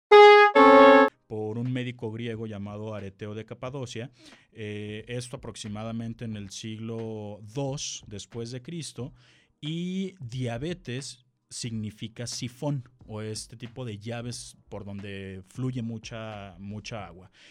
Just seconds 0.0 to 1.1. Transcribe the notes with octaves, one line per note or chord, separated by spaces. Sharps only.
G#4
C4 C#4 A4 C#5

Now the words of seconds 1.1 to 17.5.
por un médico griego llamado Areteo de Capadocia, eh, esto aproximadamente en el siglo II después de Cristo, y diabetes significa sifón o este tipo de llaves por donde fluye mucha, mucha agua.